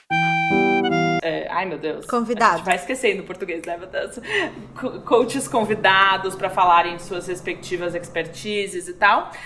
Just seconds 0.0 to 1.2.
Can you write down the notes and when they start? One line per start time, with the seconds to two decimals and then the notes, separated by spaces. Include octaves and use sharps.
0.10 E3 G5
0.50 G3 B3 E4 G4
0.83 F#5
0.90 E3 F5